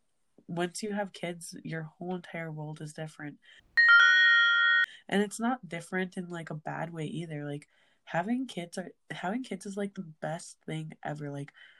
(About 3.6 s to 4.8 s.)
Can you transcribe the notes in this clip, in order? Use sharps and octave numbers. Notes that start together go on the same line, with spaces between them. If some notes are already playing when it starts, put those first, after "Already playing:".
A#6
F6
F#6